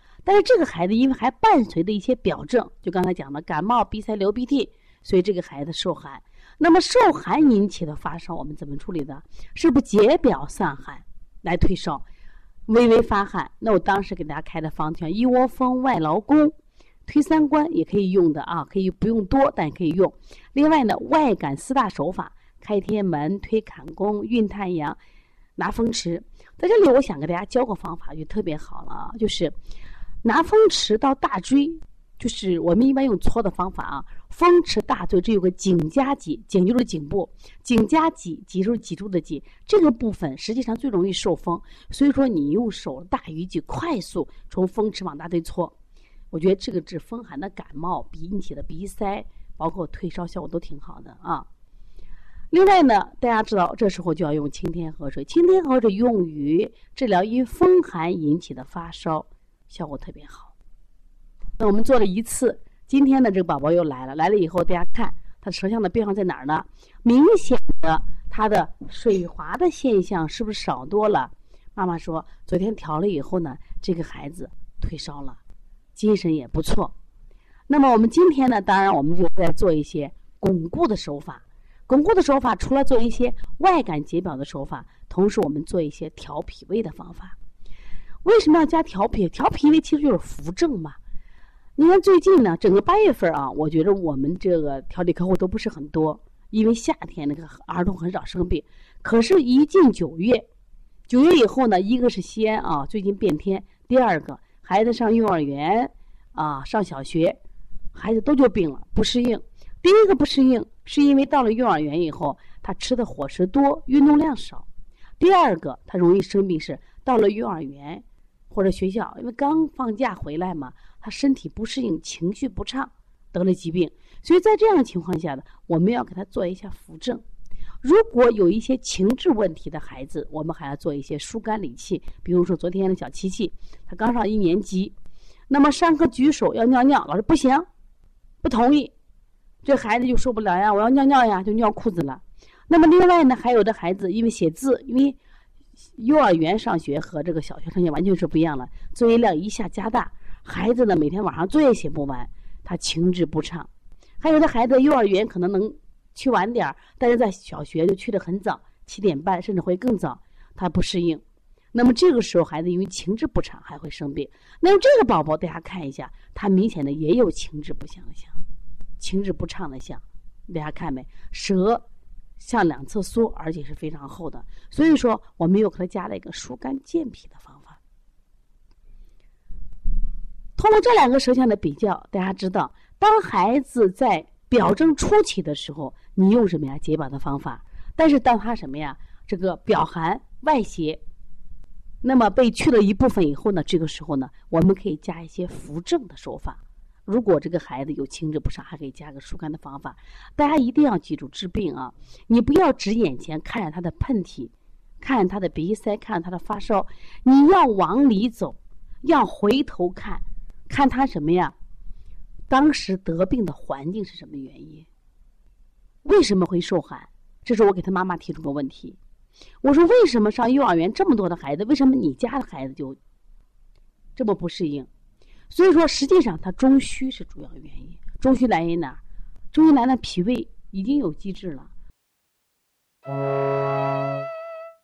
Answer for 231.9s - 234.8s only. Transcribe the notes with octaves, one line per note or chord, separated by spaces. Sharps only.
C#3 E5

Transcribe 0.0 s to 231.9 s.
但是这个孩子因为还伴随着一些表症，就刚才讲的感冒、鼻塞、流鼻涕，所以这个孩子受寒。那么受寒引起的发烧，我们怎么处理的？是不是解表散寒？来退烧，微微发汗。那我当时给大家开的方像一窝蜂、外劳宫、推三关也可以用的啊，可以不用多，但也可以用。另外呢，外感四大手法：开天门、推坎宫、运太阳、拿风池。在这里，我想给大家教个方法，就特别好了啊，就是拿风池到大椎。就是我们一般用搓的方法啊，风池大椎这有个颈夹脊，颈就是颈部，颈夹脊，脊就是脊柱的脊，这个部分实际上最容易受风，所以说你用手大鱼际快速从风池往大椎搓，我觉得这个治风寒的感冒、鼻引起的鼻塞，包括退烧效果都挺好的啊。另外呢，大家知道这时候就要用清天河水，清天河水用于治疗因风寒引起的发烧，效果特别好。那我们做了一次，今天的，这个宝宝又来了。来了以后，大家看他舌象的变化在哪儿呢？明显的，他的水滑的现象是不是少多了？妈妈说，昨天调了以后呢，这个孩子退烧了，精神也不错。那么我们今天呢，当然我们就在做一些巩固的手法。巩固的手法，除了做一些外感解表的手法，同时我们做一些调脾胃的方法。为什么要加调脾？调脾胃其实就是扶正嘛。你看最近呢，整个八月份啊，我觉得我们这个调理客户都不是很多，因为夏天那个儿童很少生病。可是，一进九月，九月以后呢，一个是西安啊，最近变天；第二个，孩子上幼儿园啊，上小学，孩子都就病了，不适应。第一个不适应，是因为到了幼儿园以后，他吃的伙食多，运动量少；第二个，他容易生病是到了幼儿园。或者学校，因为刚放假回来嘛，他身体不适应，情绪不畅，得了疾病。所以在这样的情况下呢，我们要给他做一下扶正。如果有一些情志问题的孩子，我们还要做一些疏肝理气。比如说昨天的小琪琪，他刚上一年级，那么上课举手要尿尿，老师不行，不同意，这孩子就受不了呀，我要尿尿呀，就尿裤子了。那么另外呢，还有的孩子因为写字，因为。幼儿园上学和这个小学上学完全是不一样了，作业量一下加大，孩子呢每天晚上作业写不完，他情志不畅。还有的孩子幼儿园可能能去晚点儿，但是在小学就去的很早，七点半甚至会更早，他不适应。那么这个时候孩子因为情志不畅还会生病。那么这个宝宝大家看一下，他明显的也有情志不祥的象，情志不畅的象，大家看没？舌。向两侧缩，而且是非常厚的，所以说我们又给他加了一个疏肝健脾的方法。通过这两个舌象的比较，大家知道，当孩子在表征初期的时候，你用什么呀？解表的方法。但是当他什么呀？这个表寒外邪，那么被去了一部分以后呢？这个时候呢，我们可以加一些扶正的手法。如果这个孩子有情志不畅，还可以加个疏肝的方法。大家一定要记住治病啊！你不要只眼前看着他的喷嚏，看着他的鼻塞，看着他的发烧，你要往里走，要回头看，看他什么呀？当时得病的环境是什么原因？为什么会受寒？这是我给他妈妈提出个问题。我说：为什么上幼儿园这么多的孩子，为什么你家的孩子就这么不适应。所以说，实际上它中虚是主要原因。中虚来源哪？中医来的脾胃已经有积滞了，